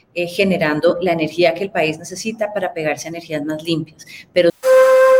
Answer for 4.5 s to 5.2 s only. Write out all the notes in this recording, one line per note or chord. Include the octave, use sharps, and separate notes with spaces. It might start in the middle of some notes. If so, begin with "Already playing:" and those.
C5